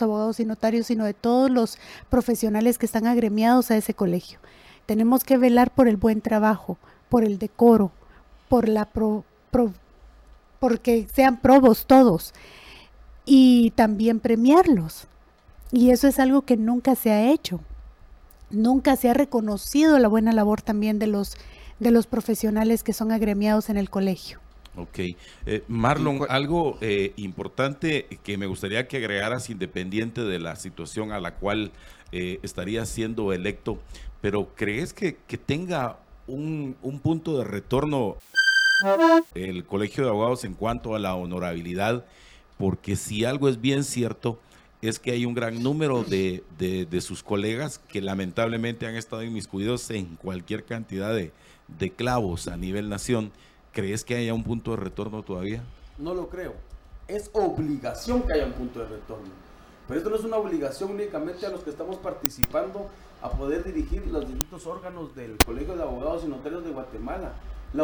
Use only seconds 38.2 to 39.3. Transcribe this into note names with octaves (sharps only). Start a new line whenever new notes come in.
G6
G3
E4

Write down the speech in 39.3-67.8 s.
el Colegio de Abogados en cuanto a la honorabilidad? Porque si algo es bien cierto, es que hay un gran número de, de sus colegas que lamentablemente han estado inmiscuidos en cualquier cantidad de, de clavos a nivel nación, ¿crees que haya un punto de retorno todavía? No lo creo. Es obligación que haya un punto de retorno. Pero esto no es una obligación únicamente a los que estamos participando a poder dirigir los distintos órganos del Colegio de Abogados y Notarios de Guatemala. La